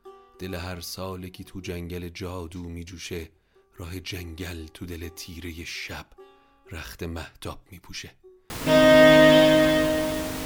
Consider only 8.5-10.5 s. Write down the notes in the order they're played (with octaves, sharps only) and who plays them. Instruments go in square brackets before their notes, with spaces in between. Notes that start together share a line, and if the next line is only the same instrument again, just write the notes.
[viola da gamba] D#3 C4 D#4